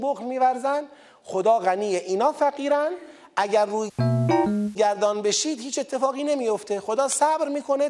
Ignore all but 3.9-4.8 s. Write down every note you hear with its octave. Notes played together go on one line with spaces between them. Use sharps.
B2 A#3 E5
E4 F4 D5 G5 A#5
G#3